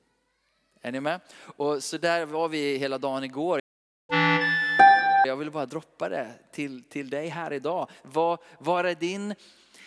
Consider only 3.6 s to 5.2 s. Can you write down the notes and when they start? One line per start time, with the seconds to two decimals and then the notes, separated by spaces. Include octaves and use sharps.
4.11 E3 D4
4.40 A6
4.79 G5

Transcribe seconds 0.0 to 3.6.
Är ni med? Och så där var vi hela dagen igår.